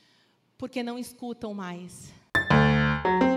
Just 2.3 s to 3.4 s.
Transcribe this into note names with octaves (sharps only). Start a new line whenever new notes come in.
A6
D2
F#3
C4